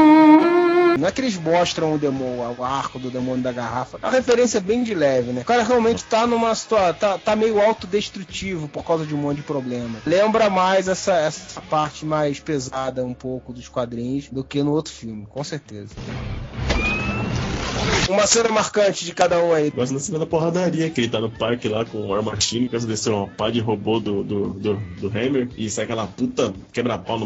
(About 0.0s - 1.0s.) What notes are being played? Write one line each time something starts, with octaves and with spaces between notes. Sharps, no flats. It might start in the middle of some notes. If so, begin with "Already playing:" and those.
Already playing: D#4
F4